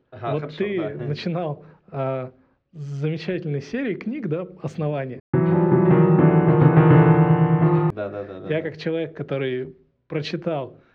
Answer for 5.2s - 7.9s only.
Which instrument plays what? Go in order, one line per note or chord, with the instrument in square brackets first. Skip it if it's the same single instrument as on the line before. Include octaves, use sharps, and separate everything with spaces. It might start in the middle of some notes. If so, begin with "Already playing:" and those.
[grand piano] E3 F#3
F3 G3
E3 F#3
F#3
D#3 F3
D3 E3
D#3 F3
D3 E3
D#3 F3
D3 E3
D#3 F3